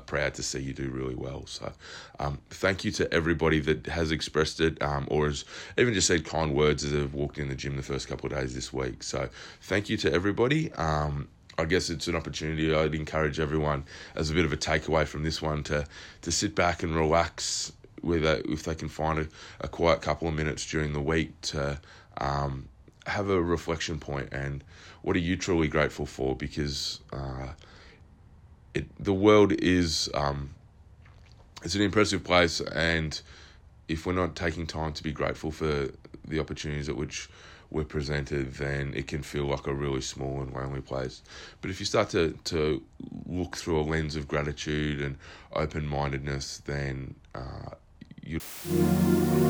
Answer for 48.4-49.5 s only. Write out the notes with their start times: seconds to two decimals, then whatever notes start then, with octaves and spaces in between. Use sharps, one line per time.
48.63 F2 D#3 F#3 A#3 F4
49.16 F#4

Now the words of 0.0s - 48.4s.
proud to see you do really well. So, um, thank you to everybody that has expressed it, um, or has even just said kind words as they've walked in the gym the first couple of days this week. So, thank you to everybody. Um, I guess it's an opportunity. I'd encourage everyone as a bit of a takeaway from this one to to sit back and relax with a, if they can find a, a quiet couple of minutes during the week to um, have a reflection point and what are you truly grateful for because uh, it the world is um, it's an impressive place and if we're not taking time to be grateful for the opportunities at which we're presented, then it can feel like a really small and lonely place. But if you start to, to look through a lens of gratitude and open mindedness, then uh, you'll